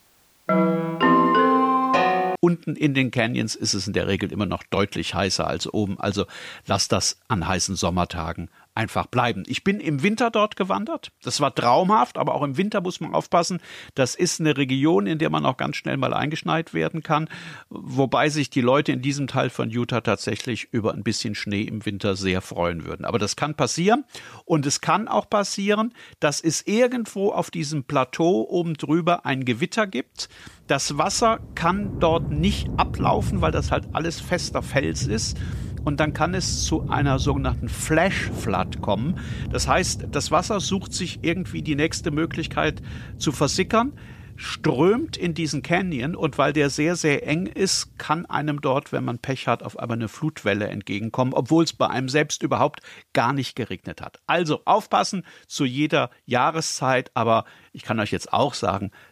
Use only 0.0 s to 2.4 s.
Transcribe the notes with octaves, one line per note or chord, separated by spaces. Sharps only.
E3 F#3
F3 B3 C4 E4 G4 C6
C4 A4 A#4
F3 F#3 B3